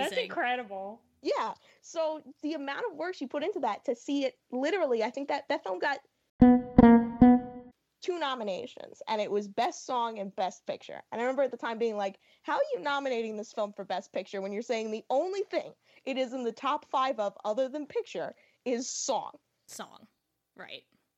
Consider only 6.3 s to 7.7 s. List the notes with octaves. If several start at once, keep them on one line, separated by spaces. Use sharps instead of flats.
B3
B3
A#3
B3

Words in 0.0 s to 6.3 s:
That's incredible. Yeah. So the amount of work she put into that to see it literally, I think that that film got